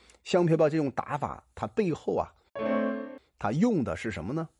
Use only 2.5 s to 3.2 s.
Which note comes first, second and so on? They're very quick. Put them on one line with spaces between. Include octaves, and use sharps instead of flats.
C#5 A3 D4 C4